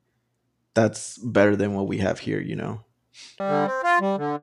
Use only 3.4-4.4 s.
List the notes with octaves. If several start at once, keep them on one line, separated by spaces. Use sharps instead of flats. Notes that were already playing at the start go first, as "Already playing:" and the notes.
Already playing: G3
D3
C4
F4
G3
D3